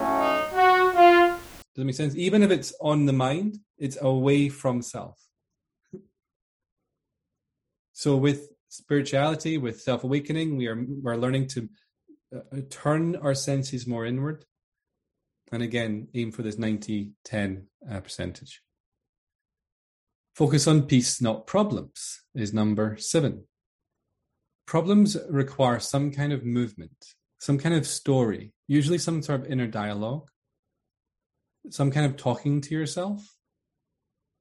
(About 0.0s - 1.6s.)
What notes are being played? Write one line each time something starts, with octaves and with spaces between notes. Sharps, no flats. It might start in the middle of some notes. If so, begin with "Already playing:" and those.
Already playing: A2 F#3 A3 C#4
D#4
F#4
F4